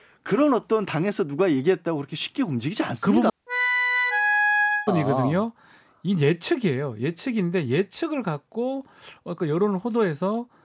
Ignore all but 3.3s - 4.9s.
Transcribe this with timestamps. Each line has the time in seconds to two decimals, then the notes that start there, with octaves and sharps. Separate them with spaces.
3.50 B4
4.11 G#5